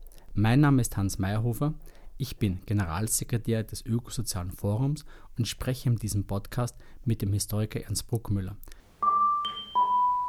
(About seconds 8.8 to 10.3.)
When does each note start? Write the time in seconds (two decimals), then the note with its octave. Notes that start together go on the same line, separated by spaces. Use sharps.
9.03 D6
9.45 G7
9.75 B5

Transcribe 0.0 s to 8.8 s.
Mein Name ist Hans Meyerhofer, ich bin Generalsekretär des Ökosozialen Forums und spreche in diesem Podcast mit dem Historiker Ernst Bruckmüller,